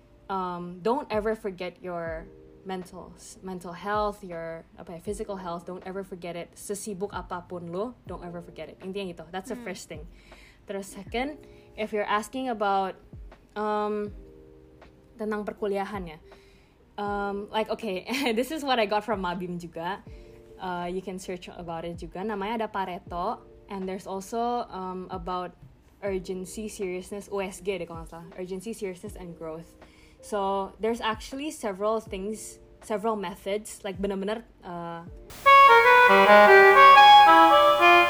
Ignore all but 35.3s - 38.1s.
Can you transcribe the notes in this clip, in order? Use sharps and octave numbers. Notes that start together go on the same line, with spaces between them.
C#5
A#4
B4
G3
G#3
G4
C#5
G#5
E4
D5
F4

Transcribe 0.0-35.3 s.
um, don't ever forget your mental mental health your apa ya, physical health don't ever forget it. Sesibuk apa pun lo don't ever forget it. Intinya gitu. That's the first thing. Terus second if you're asking about um, tentang perkuliahan ya. Um, like okay this is what I got from Mabim juga. Uh, you can search about it juga. Namanya ada Pareto and there's also um, about urgency seriousness USG deh kalau nggak salah. Urgency seriousness and growth so there's actually several things several methods like bener-bener uh,